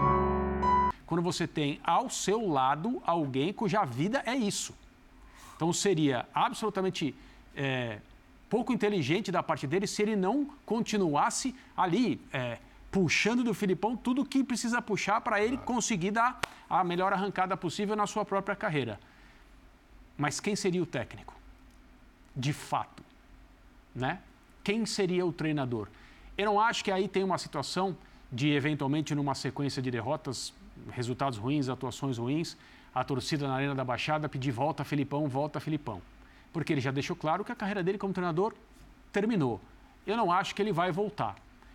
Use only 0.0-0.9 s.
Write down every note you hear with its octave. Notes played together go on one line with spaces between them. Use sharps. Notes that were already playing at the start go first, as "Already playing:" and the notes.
Already playing: C#2 C#3 F#3 B5 C#6
B5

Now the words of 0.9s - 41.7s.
quando você tem ao seu lado alguém cuja vida é isso. Então seria absolutamente é, pouco inteligente da parte dele se ele não continuasse ali é, puxando do Filipão tudo o que precisa puxar para ele conseguir dar a melhor arrancada possível na sua própria carreira. Mas quem seria o técnico? De fato, né? Quem seria o treinador? Eu não acho que aí tem uma situação de eventualmente numa sequência de derrotas, resultados ruins, atuações ruins, a torcida na Arena da Baixada pedir volta Filipão, volta Filipão porque ele já deixou claro que a carreira dele como treinador terminou. Eu não acho que ele vai voltar.